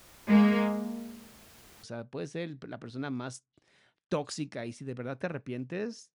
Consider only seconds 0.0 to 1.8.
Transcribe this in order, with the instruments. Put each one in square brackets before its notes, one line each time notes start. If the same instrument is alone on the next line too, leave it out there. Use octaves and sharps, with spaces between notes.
[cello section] G#3 A#3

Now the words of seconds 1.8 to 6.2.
sea, puede ser la persona más tóxica y si de verdad te arrepientes,